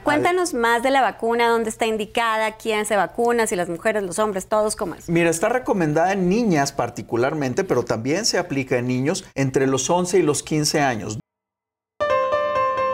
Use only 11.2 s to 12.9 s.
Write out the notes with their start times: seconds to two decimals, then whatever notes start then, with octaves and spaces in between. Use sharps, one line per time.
12.00 D5
12.10 C5
12.32 D5
12.55 C5
12.77 C5